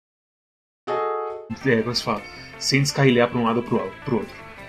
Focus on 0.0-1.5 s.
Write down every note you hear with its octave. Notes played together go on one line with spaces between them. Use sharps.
F#4 G#4 A4 D#5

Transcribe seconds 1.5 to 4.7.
é, como se fala? sem descarrilhar para um lado ou pro, pro outro.